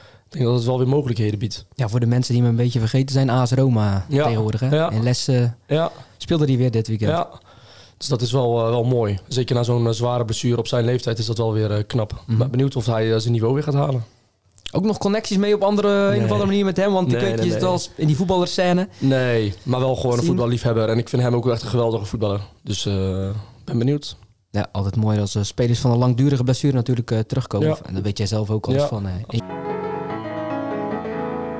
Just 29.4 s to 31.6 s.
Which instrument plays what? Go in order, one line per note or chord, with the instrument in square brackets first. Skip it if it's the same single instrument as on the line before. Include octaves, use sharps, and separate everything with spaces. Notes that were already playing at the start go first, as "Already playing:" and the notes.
Already playing: [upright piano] F#2
C#3 E3 B4
G#4
F#2 A4
A4
C#3 E3
A2 E4
D#4
E3
D#4
A2 C#4
E3 G#3
E2 A3
A3
C#3 E3
B3
E2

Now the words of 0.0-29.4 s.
Ik denk dat het wel weer mogelijkheden biedt. Ja, voor de mensen die me een beetje vergeten zijn, AS Roma ja. tegenwoordig. Hè? Ja. In lessen ja. speelde hij weer dit weekend. Ja. Dus dat is wel, wel mooi. Zeker na zo'n zware blessure op zijn leeftijd is dat wel weer knap. Mm -hmm. Maar benieuwd of hij zijn niveau weer gaat halen. Ook nog connecties mee op andere, nee. een of andere manier met hem? Want nee, ik weet nee, je nee. het als in die voetballerscène. Nee, maar wel gewoon een voetballiefhebber. En ik vind hem ook echt een geweldige voetballer. Dus ik uh, ben benieuwd. Ja, altijd mooi als uh, spelers van een langdurige blessure natuurlijk uh, terugkomen. Ja. En dat weet jij zelf ook al ja, van in absoluut.